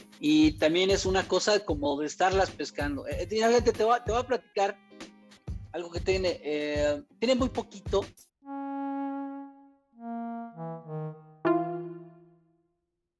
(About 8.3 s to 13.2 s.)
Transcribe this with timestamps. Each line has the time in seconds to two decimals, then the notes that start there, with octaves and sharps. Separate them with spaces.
8.45 C#4
9.95 A#3
10.55 E3
10.84 D#3
11.45 E3 F4